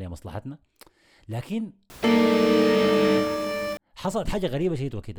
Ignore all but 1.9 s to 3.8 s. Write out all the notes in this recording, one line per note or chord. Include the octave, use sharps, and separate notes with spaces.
G2 G#3 A#3 D#4 A4 D5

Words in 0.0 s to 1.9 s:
لمصلحتنا لكن